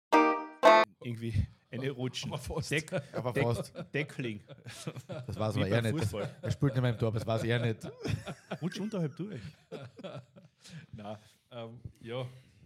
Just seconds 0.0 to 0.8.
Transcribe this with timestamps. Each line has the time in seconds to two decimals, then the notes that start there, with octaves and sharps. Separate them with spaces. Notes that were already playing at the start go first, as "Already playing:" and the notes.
0.13 A#3 D#4 G4
0.63 F3 A3 C4